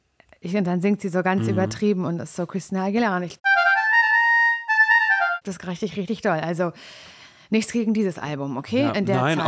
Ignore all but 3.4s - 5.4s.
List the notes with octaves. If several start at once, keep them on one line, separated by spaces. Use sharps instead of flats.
G5
F5
G5
A5
A#5
A5
A#5
A5
A5
A#5
A5
G5
F5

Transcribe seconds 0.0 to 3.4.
ich, und dann singt sie so ganz übertrieben und ist so Christina Aguilera und ich